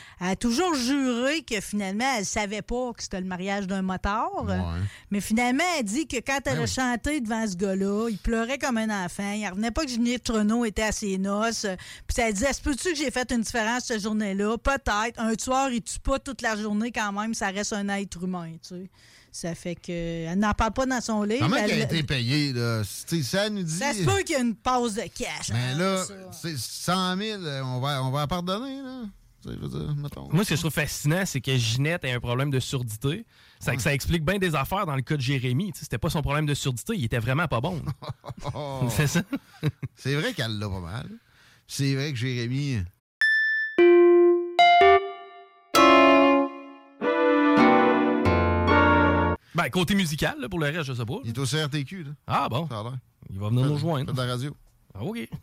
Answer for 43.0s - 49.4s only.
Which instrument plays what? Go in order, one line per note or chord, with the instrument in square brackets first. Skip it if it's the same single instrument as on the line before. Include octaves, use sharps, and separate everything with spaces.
[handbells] A6
F4
F5
G4
[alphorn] C#4 [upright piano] E4 D5 C#6 [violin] F4 [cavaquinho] E5
[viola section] D4 E4 B4
[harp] A#3 C4 F#4
F2
[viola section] D4 A#4 C#5 [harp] C#6